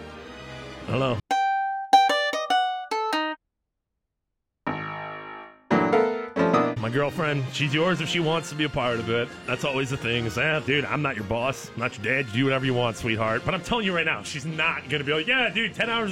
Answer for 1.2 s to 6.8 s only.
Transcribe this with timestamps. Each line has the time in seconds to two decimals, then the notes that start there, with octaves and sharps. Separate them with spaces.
1.31 G5
1.93 G5
2.09 D5
2.33 D#5
2.50 F#5
2.91 A4
3.13 D#4
4.67 G#1
5.70 G2 A#2 E3 F#3 A3
5.92 A3 B3 A4 A#4 F5
6.36 F3 G3 A3 C#4
6.53 B2 A#3 D4 E4 D#6 E6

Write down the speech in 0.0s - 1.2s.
I don't know.